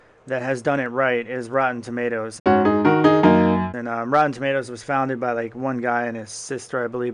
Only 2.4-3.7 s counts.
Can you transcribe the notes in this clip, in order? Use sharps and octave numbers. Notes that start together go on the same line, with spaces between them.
G#2 C#4 F#4
D#4 G#4
D#3 F#4 A#4
D#4 G#4
F#2 A#3 D#4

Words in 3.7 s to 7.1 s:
And um, Rotten Tomatoes was founded by like one guy and his sister, I believe,